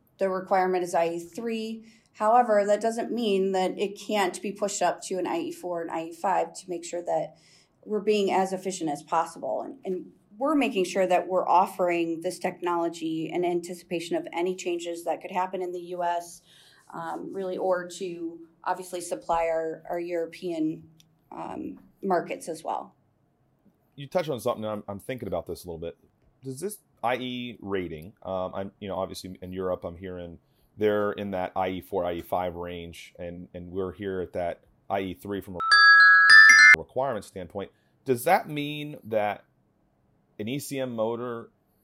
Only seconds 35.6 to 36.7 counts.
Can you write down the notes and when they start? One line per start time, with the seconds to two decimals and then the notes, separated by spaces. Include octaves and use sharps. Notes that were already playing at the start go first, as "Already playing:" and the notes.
Already playing: E6
35.71 D#6 G#6
36.00 F#6
36.30 D#6 A6
36.49 C7
36.59 F#6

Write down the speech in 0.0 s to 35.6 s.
the requirement is IE3. However, that doesn't mean that it can't be pushed up to an IE4 and IE5 to make sure that we're being as efficient as possible. And, and we're making sure that we're offering this technology in anticipation of any changes that could happen in the US, um, really, or to obviously supply our, our European um, markets as well. You touched on something, I'm, I'm thinking about this a little bit. Does this IE rating. Um, I'm, you know, obviously in Europe, I'm hearing they're in that IE4, IE5 range, and and we're here at that IE3 from a